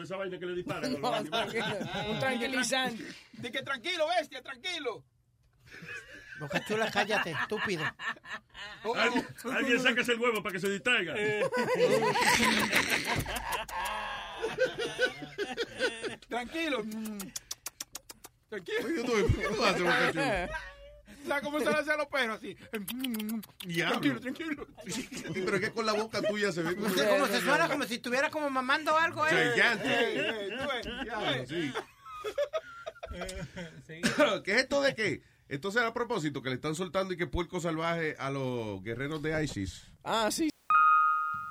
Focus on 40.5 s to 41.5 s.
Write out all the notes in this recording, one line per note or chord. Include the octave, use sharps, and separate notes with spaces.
D#6 F6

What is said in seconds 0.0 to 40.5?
esa vaina que le disparan. No, tranquilo, un tranquilizante. De que tranquilo, bestia, tranquilo. Boca chula, cállate, estúpido. Alguien, alguien sáquese el huevo para que se distraiga. Tranquilo. Mm. Tranquilo. ¿Qué tú- haces? ¿Sabes cómo se le hace a los perros? Así. Diablo. Tranquilo, tranquilo. Pero es que con la boca tuya se ve como... Sé cómo se suena, como si estuviera como mamando algo, ¿eh? Diablo, sí. ¿Qué es esto de qué? Esto será a propósito que le están soltando y que puerco salvaje a los guerreros de ISIS. Ah, sí,